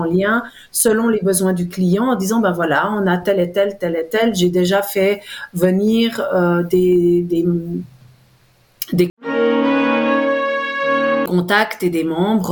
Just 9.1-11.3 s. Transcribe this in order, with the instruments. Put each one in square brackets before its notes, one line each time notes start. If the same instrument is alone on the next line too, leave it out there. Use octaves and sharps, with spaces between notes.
[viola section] D#3 A#3 C#4 A#4
B4
C#5
D#3 A#3 C#4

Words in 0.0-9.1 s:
en lien selon les besoins du client en disant ben voilà, on a tel et tel, tel et tel. J'ai déjà fait venir euh, des, des des